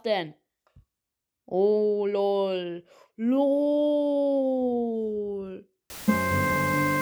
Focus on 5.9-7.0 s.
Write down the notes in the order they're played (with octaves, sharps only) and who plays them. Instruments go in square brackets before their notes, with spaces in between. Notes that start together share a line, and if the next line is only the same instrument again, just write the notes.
[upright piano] F#2 [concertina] C5
[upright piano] G1
G1
D3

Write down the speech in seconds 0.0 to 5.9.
denn? Oh, lol. Lol.